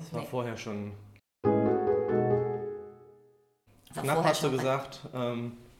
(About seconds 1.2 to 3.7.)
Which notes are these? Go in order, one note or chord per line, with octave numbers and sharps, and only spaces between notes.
A2 G#3 C#4 E4 G#4 B4
F#4 A4
G#4 B4
B2 G#3 D#4 F#4 A4
G#4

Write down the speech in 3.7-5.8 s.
knapp, hast du gesagt. Ähm,